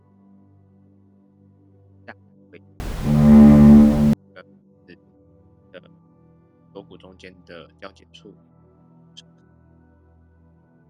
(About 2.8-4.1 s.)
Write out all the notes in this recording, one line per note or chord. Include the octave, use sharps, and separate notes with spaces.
D2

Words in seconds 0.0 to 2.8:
下位